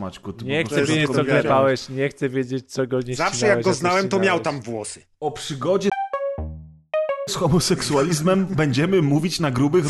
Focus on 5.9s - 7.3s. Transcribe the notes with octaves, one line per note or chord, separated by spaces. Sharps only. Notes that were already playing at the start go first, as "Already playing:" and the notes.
G5
C#5
D#2
D#5
C#5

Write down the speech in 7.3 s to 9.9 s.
z homoseksualizmem będziemy mówić na grubych